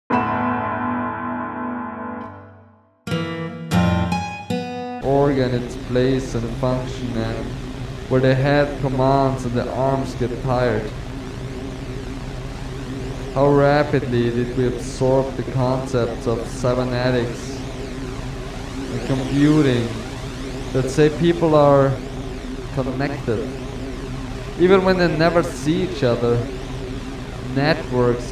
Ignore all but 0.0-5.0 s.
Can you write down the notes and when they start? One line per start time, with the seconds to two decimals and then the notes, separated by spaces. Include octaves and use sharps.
0.10 G1 E2 A2 F#5 B5 E7
3.07 E3 A#3
3.71 F2 A2 G3 C4 F4
4.12 G#5
4.50 B3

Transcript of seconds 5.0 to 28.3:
organ its place and function and where the head commands and the arms get tired. How rapidly did we absorb the concepts of cybernetics computing that say people are connected even when they never see each other. Networks